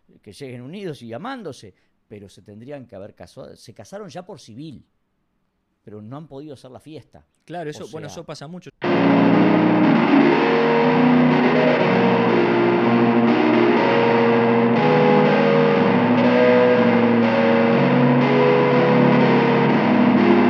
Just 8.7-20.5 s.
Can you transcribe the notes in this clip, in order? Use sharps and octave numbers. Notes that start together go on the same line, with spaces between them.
A#2 F3 G#3 B3 C#4 F4
D#4
D#3 A#3 C#4
C#4 F4
D#4 F#4
F4 G#4
F#4 A#4
D#3 F#3 B3
F#4 A#4
G#4 B4
B4 D#5
A#4 C#5
B2 F#3 A#3 F#4 A#4
F4 G#4
B2 A#3
D#4 F#4
F4 G#4
B2 F#3 A#3 A#4 C#5
D#3 G#3 B3 G#4 B4
A#4 C#5
A#2 F#3 B3
C#5
B4 D#5
A#2 F#3 A#3
A#4 C#5
C#3 F#3 B3
G#4 B4
C#3 F3 G#3 B3
B4
F#4 A#4
A#2 G#3 B3 D#4
F4 G#4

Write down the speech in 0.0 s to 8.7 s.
que lleguen unidos y amándose, pero se tendrían que haber casado. Se casaron ya por civil, pero no han podido hacer la fiesta. Claro, eso, O bueno, eso pasa mucho.